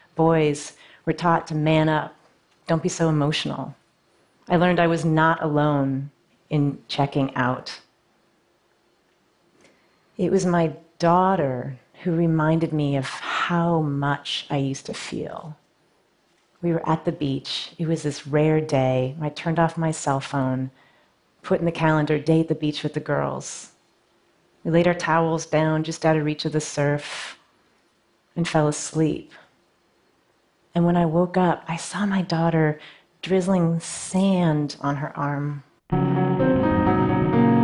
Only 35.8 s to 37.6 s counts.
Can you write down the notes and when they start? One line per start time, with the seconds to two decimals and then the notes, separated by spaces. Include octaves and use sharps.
35.92 C#3 F3 F#3
36.16 F#3
36.39 C3 D#3 C4
36.55 G#2 C3
36.63 D#4
36.71 F2 G#2
36.86 G#2 C3 F#3
36.97 A#2 C#3
37.09 A#2 C#3 F#3
37.22 C3 D#3
37.33 A#2 C#3 A#3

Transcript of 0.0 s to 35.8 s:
Boys were taught to man up, don't be so emotional. I learned I was not alone in checking out. It was my daughter who reminded me of how much I used to feel. We were at the beach. It was this rare day. I turned off my cell phone, put in the calendar, at the beach with the girls. We laid our towels down just out of reach of the surf and fell asleep. And when I woke up, I saw my daughter drizzling sand on her arm